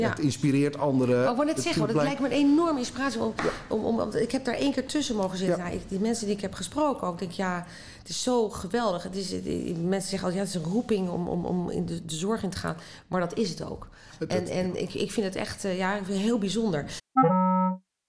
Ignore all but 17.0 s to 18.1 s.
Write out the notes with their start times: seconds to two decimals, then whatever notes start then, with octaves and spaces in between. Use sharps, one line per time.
17.17 C4
17.23 E3
17.29 F#3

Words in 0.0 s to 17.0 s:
Ja. Het inspireert anderen. Maar ik wou net zeggen, blijkt- lijkt me een enorme inspiratie. Om, om, om, om- ik heb daar één keer tussen mogen zitten. Nou, ik- die mensen die ik heb gesproken ook, denk ja, het is zo geweldig. Het is, mensen zeggen altijd, ja, het is een roeping om, om, om in de, de zorg in te gaan. Maar dat is het ook. En, en ik, ik vind het echt eh, ja, heel bijzonder.